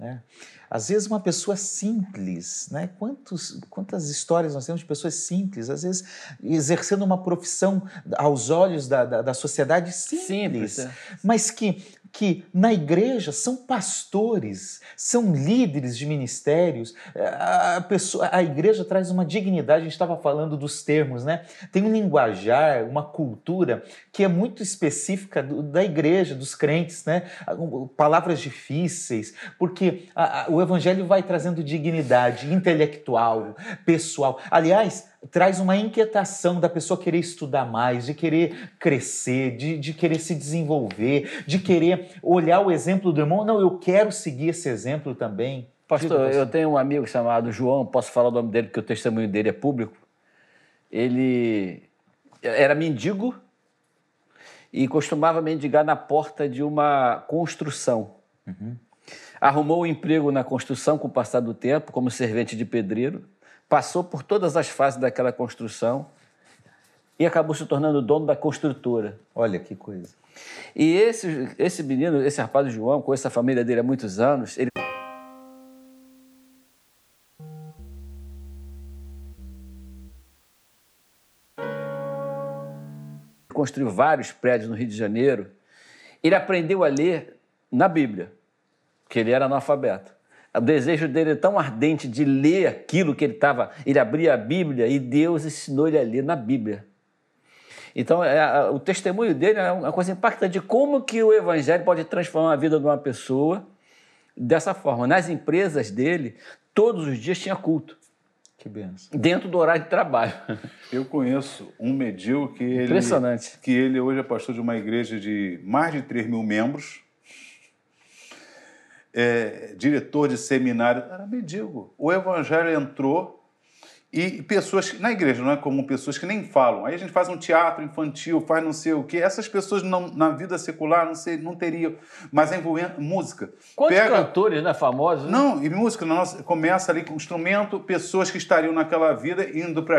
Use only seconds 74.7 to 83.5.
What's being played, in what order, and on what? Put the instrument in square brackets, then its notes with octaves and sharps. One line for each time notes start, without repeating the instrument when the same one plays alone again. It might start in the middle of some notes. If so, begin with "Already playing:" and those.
[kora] C4 D#5
[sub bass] D#3
C#2
C2
[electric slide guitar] D3 A3 [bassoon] C#4 [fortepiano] A#4 B4